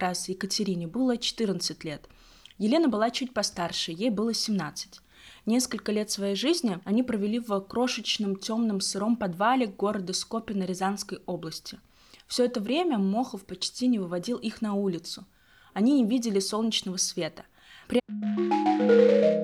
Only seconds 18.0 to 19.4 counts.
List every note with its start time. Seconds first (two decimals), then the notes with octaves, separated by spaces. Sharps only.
18.09 G#3
18.22 G#3
18.37 F4
18.51 D#4 G#5
18.66 D#4 F#5
18.80 G#3 B4
18.89 A#4
18.94 G#3 B4
19.09 G#3 C#5
19.22 F3 D#5